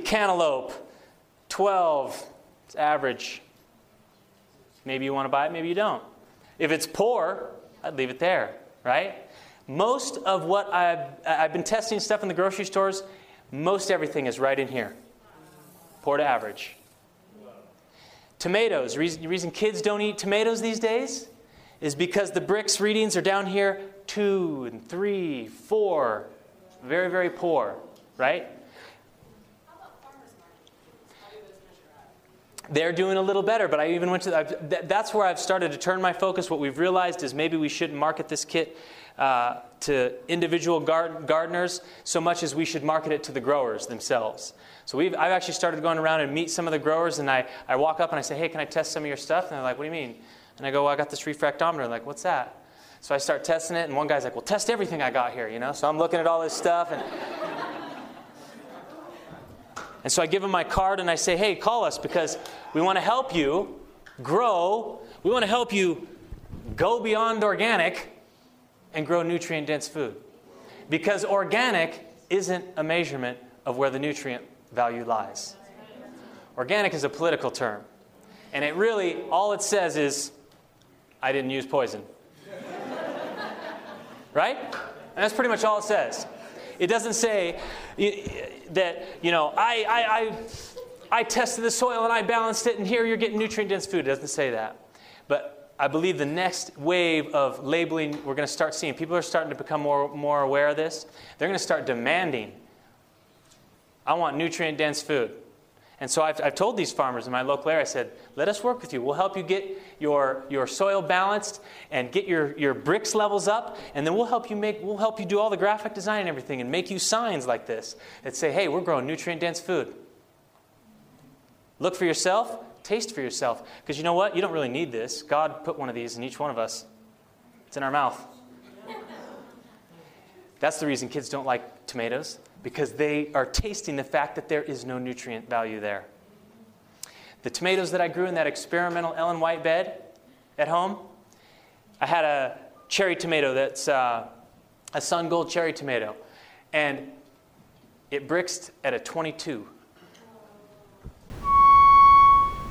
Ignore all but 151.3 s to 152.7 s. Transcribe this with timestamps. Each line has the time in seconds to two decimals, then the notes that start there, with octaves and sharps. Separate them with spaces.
151.44 C#6